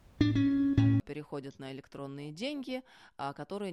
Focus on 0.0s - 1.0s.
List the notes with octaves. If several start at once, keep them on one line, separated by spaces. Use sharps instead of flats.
A2 D4
C#4
A2 C#4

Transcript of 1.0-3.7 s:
переходит на электронные деньги, а, которые